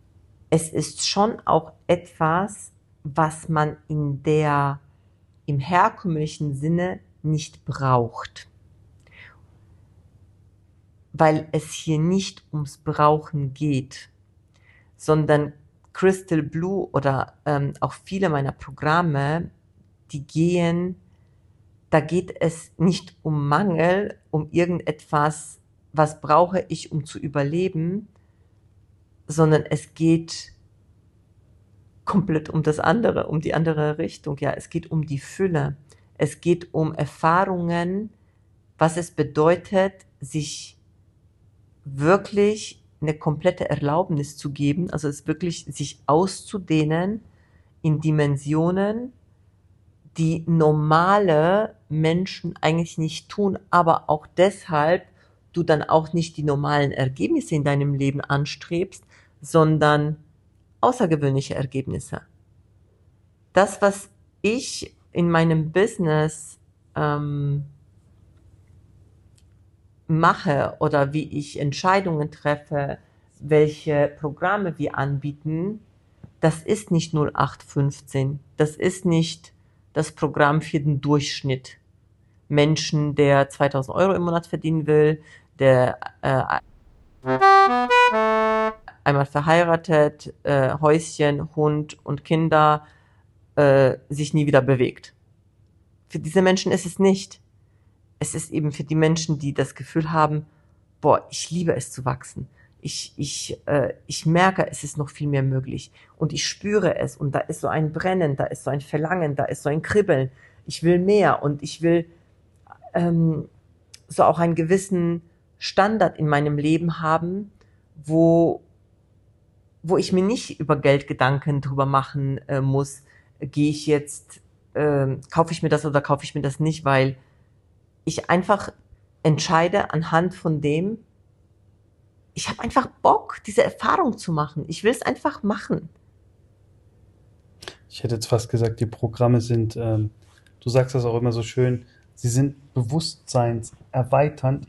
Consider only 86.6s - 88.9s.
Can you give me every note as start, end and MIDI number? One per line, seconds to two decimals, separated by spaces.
87.25 87.35 48
87.41 87.66 67
87.68 87.84 59
87.90 88.07 71
88.12 88.68 57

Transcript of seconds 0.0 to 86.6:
Es ist schon auch etwas, was man in der, im herkömmlichen Sinne nicht braucht. Weil es hier nicht ums Brauchen geht, sondern Crystal Blue oder ähm, auch viele meiner Programme, die gehen, da geht es nicht um Mangel, um irgendetwas, was brauche ich, um zu überleben, sondern es geht komplett um das andere, um die andere Richtung. Ja, es geht um die Fülle. Es geht um Erfahrungen, was es bedeutet, sich wirklich eine komplette Erlaubnis zu geben, also es wirklich sich auszudehnen in Dimensionen, die normale Menschen eigentlich nicht tun, aber auch deshalb du dann auch nicht die normalen Ergebnisse in deinem Leben anstrebst, sondern außergewöhnliche Ergebnisse. Das, was ich in meinem Business ähm, mache oder wie ich Entscheidungen treffe, welche Programme wir anbieten, das ist nicht 0815. Das ist nicht das Programm für den Durchschnitt. Menschen, der 2000 Euro im Monat verdienen will, der äh,